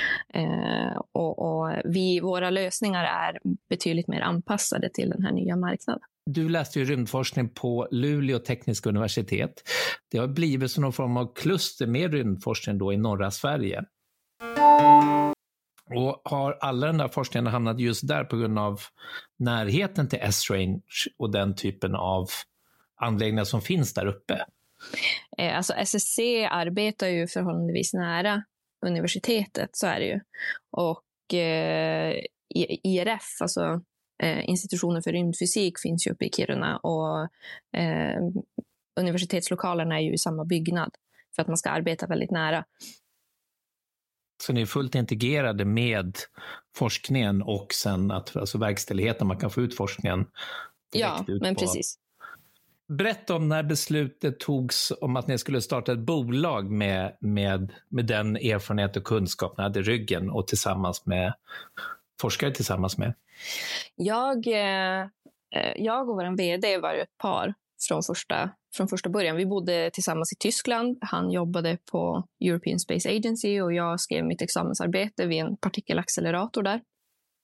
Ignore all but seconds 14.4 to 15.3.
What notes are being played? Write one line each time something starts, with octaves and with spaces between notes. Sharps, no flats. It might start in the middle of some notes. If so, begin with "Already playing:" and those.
Already playing: A#3
D4
D3
G3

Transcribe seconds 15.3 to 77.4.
Och har alla den där forskningen hamnat just där på grund av närheten till S-range och den typen av anläggningar som finns där uppe? Eh, alltså SSC arbetar ju förhållandevis nära universitetet, så är det ju. Och eh, e- IRF, alltså eh, institutionen för rymdfysik, finns ju uppe i Kiruna och eh, universitetslokalerna är ju i samma byggnad för att man ska arbeta väldigt nära. Så ni är fullt integrerade med forskningen och sen att, alltså verkställigheten, man kan få ut forskningen Ja, ut men på... precis. Berätta om när beslutet togs om att ni skulle starta ett bolag med, med, med den erfarenhet och kunskap ni hade i ryggen och tillsammans med forskare tillsammans med. Jag, eh, jag och vår vd var ett par från första, från första början. Vi bodde tillsammans i Tyskland. Han jobbade på European Space Agency och jag skrev mitt examensarbete vid en partikelaccelerator där